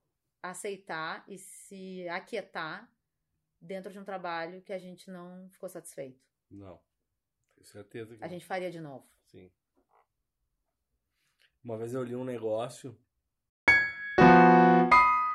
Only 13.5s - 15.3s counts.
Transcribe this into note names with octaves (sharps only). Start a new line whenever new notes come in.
G#6 C#7
F3 B3 F#4
B5 D#6 C7